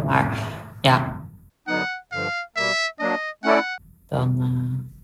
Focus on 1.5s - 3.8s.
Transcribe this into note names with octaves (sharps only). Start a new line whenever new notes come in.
F#2 D3 F#3 B3 D#4 F#5
G2 D3 F3 F5
B2 G3 A#3 E5
F#3 A#3 D4 D#5
A3 C#4 E4 A4 D5 F#5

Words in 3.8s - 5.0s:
dan, uh,